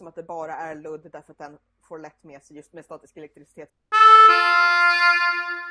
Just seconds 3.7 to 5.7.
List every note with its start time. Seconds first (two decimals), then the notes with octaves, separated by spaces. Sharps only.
3.93 A4
4.29 F4